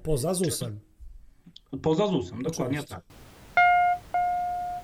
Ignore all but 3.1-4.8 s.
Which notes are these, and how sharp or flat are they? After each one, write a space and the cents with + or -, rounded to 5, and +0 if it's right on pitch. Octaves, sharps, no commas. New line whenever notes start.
F5 +30
F5 +35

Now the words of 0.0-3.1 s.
Poza ZUS-em. Poza ZUS-em, dokładnie Oczywiście, tak.